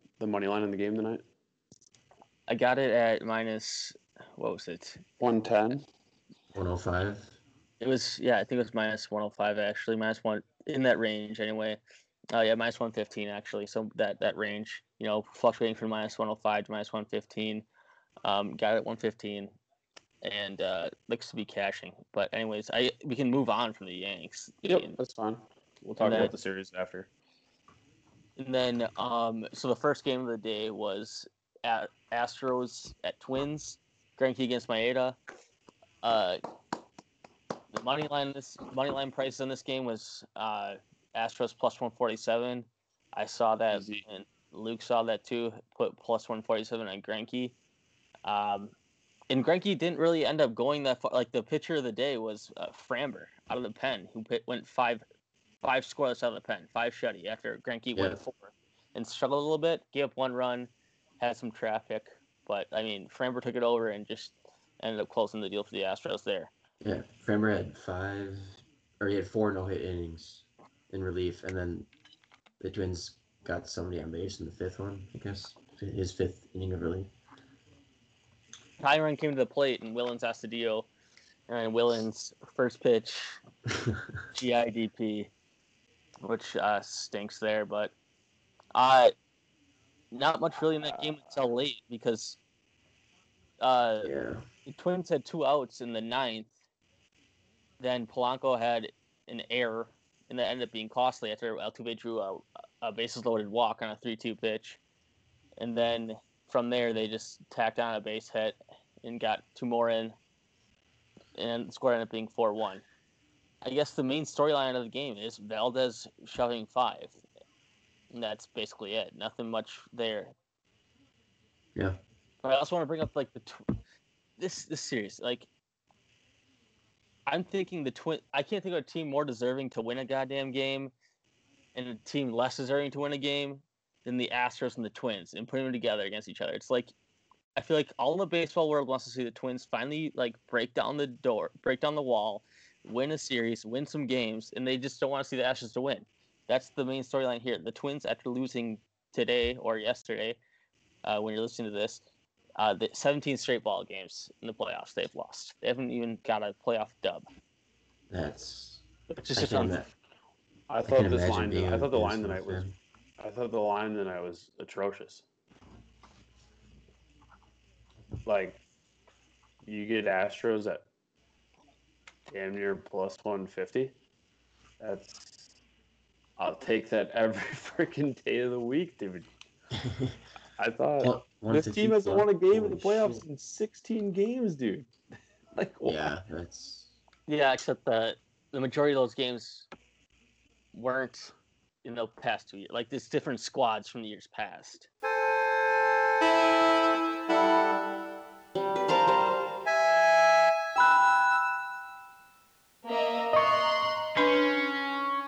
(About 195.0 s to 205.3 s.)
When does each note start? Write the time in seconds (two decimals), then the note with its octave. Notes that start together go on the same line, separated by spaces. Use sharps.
195.03 A4 C5 G#5
196.21 E4
197.29 G3 E4 A4 F#5
198.55 G3
198.76 B4
198.88 A#4 C5 F5 A5
199.08 G3 C5
199.66 E5 G#5
200.76 G5 B5 E6 F#6
202.88 A#3 D#5 E5
203.33 D#5 A#5 C6 C#6 F#6
204.17 C#4 D4 B4 C6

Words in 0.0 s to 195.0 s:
the money line in the game tonight? I got it at minus. What was it? One ten. 105. It was yeah, I think it was minus one hundred five actually, minus one in that range anyway. Oh yeah, minus one fifteen actually. So that that range, you know, fluctuating from minus one hundred five to minus one fifteen. Um, got it at one fifteen, and uh, looks to be cashing. But anyways, I we can move on from the Yanks. Yep, that's fine. We'll talk And then- about the series after. And then, um, so the first game of the day was at Astros at Twins, Greinke against Maeda. Uh, the money line this money line price in this game was uh, Astros plus one forty seven. I saw that, Easy. and Luke saw that too. Put plus one forty seven on Greinke. Um, and Greinke didn't really end up going that far. Like the pitcher of the day was uh, Framber out of the pen, who pit, went five five scoreless out of the pen, five shutty after Greinke Yeah. went four and struggled a little bit, gave up one run, had some traffic, but I mean Framber took it over and just ended up closing the deal for the Astros there. Yeah, Framber had five, or he had four no hit innings in relief, and then the Twins got somebody on base in the fifth one, I guess. His fifth inning of relief. Tyron came to the plate and Willians Astudillo, and Willians first pitch GIDP, which uh, stinks there, but uh, not much really in that game until late because uh, yeah. the Twins had two outs in the ninth. Then Polanco had an error, and that ended up being costly after Altuve drew a, a bases loaded walk on a 3 2 pitch. And then from there, they just tacked on a base hit and got two more in, and the score ended up being 4 1. I guess the main storyline of the game is Valdez shoving five. And that's basically it. Nothing much there. Yeah. But I also want to bring up like the tw- this this series. Like, I'm thinking the twin. I can't think of a team more deserving to win a goddamn game, and a team less deserving to win a game than the Astros and the Twins, and putting them together against each other. It's like I feel like all the baseball world wants to see the Twins finally like break down the door, break down the wall, win a series, win some games, and they just don't want to see the Astros to win. That's the main storyline here. The Twins, after losing today or yesterday, uh, when you're listening to this, uh, the 17 straight ball games in the playoffs they've lost. They haven't even got a playoff dub. That's. Which is I just can, un- ima- I I thought can this line. being I a thought the line tonight was. fan. I thought the line tonight was atrocious. Like, you get Astros at damn near plus one fifty. That's. I'll take that every freaking day of the week, dude. I thought Well, this team hasn't won a game in the playoffs shit. in sixteen games, dude. Like, what? Yeah, that's. yeah, except that the majority of those games weren't in the past two years. Like there's different squads from the years past.